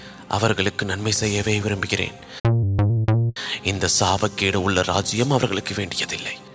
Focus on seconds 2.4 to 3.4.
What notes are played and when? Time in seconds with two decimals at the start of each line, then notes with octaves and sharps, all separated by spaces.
2.45 A#2
2.63 G2
2.79 G#2
2.90 A#2
2.97 A2
3.08 A2
3.14 A#2